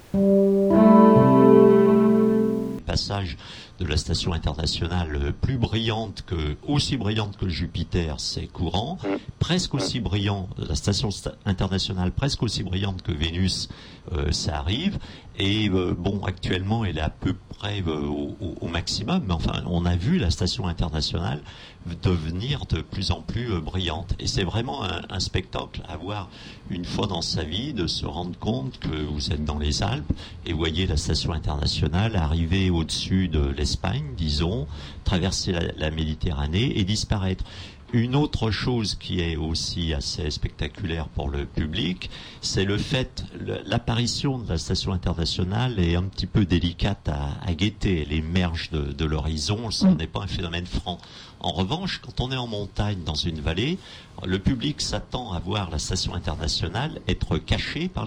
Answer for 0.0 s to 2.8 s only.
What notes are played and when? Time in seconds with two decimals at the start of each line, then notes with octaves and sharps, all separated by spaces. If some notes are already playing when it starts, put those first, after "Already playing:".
0.14 G3
0.70 G3 A3 E4
1.16 C3